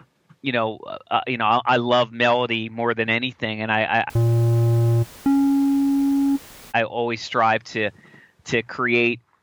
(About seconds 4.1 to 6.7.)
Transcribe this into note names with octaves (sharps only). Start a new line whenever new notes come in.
A#2
C#4